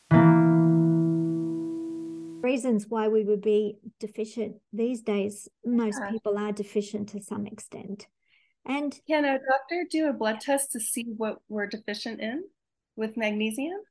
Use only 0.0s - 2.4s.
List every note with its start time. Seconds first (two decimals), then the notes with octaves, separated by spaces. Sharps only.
0.11 E3 A#3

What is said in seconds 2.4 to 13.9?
reasons why we would be deficient these days. Most uh-huh. people are deficient to some extent. And can a doctor do a blood test to see what we're deficient in? With magnesium?